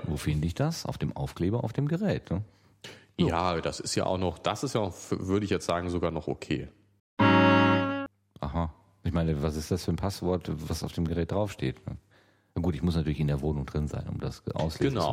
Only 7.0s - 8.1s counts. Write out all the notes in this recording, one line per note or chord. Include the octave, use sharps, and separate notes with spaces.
G#2 F#3 C#4